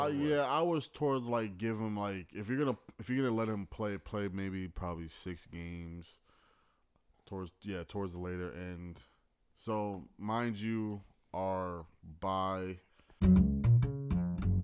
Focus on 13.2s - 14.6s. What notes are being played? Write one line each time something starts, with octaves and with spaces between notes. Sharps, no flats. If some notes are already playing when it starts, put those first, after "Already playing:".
F2 F#3
C#2
A#2
C#3
F2 F3
F#1 F3